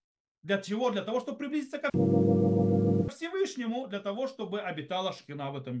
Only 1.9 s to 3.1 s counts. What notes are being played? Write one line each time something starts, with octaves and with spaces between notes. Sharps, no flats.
G#2 C#3 E3 F#3 A#3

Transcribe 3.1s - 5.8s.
Всевышнему, для того, чтобы обитала Шхина в этом